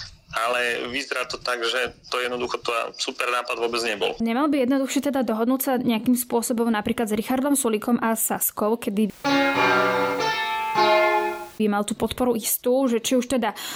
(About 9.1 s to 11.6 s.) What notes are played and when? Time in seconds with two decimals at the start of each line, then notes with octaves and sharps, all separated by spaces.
9.24 A#2 C#4
9.54 F#2 B2 G3
10.18 A#3 A4
10.75 G#3 F4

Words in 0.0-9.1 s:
ale vyzerá to tak, že to jednoducho to super nápad vôbec nebol. Nemal by jednoduchšie teda dohodnúť sa nejakým spôsobom napríklad s Richardom Sulikom a Saskou, kedy